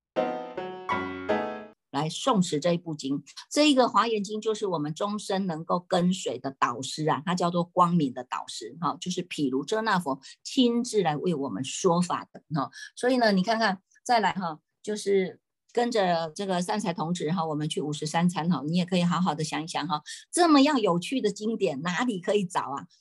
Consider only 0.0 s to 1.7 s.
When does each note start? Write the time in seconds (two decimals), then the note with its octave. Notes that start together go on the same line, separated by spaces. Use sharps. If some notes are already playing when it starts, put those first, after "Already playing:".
0.16 F3 B3 C4 D#4
0.57 F#3
0.89 F#2 B5 C#6
1.29 A3 B3 D#4 G#4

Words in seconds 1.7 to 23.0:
来诵持这一部经，这一个华严经就是我们终身能够跟随的导师啊，它叫做光明的导师哈，就是毗卢遮那佛亲自来为我们说法的哈。所以呢，你看看再来哈，就是跟着这个三才童子哈，我们去五十三参哈，你也可以好好的想一想哈，这么样有趣的经典哪里可以找啊？